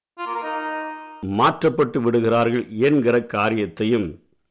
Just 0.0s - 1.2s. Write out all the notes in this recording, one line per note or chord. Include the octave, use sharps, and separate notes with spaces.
F4
A#3
A#4
D#4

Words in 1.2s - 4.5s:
மாற்றப்பட்டு விடுகிறார்கள் என்கிற காரியத்தையும்.